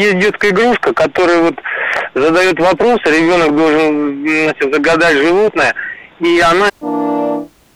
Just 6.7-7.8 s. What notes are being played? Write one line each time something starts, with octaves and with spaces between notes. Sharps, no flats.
E3 A#3 D4